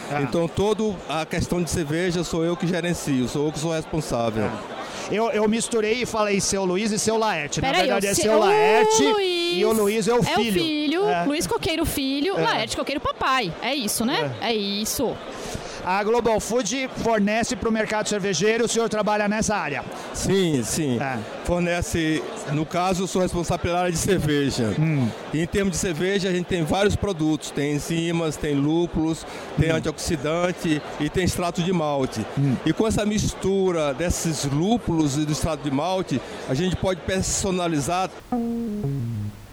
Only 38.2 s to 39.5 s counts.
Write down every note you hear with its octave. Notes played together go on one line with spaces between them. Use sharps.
B3
A#3
G#3
C#3
A#2
G#2